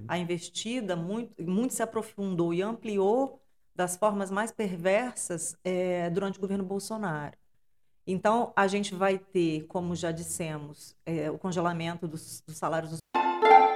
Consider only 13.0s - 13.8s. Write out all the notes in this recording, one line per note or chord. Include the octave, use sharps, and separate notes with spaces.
F4 A5
A4 F5
G5